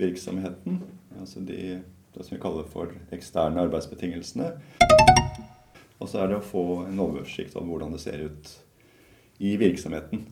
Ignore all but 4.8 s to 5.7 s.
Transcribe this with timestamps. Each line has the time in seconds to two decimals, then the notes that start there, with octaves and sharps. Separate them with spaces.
4.81 F5
4.90 D#5
4.99 A5
5.08 F#5
5.17 A#5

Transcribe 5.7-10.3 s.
Og så er det å få en oversikt over hvordan det ser ut i virksomheten.